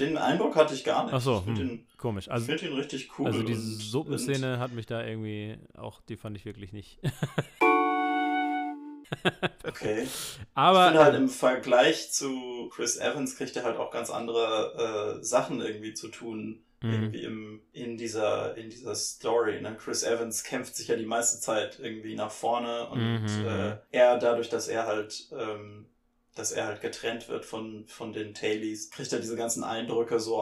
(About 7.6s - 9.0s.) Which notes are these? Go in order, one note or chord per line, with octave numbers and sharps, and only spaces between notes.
D4 D#4 F4 A4 F#5 C#6 D7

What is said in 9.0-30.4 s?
okay. Aber ich finde halt im Vergleich zu Chris Evans kriegt er halt auch ganz andere äh, Sachen irgendwie zu tun mhm. irgendwie im, in dieser, in dieser Story. Ne? Chris Evans kämpft sich ja die meiste Zeit irgendwie nach vorne und mhm. äh, er dadurch, dass er halt ähm, dass er halt getrennt wird von, von den Tailies, kriegt er diese ganzen Eindrücke so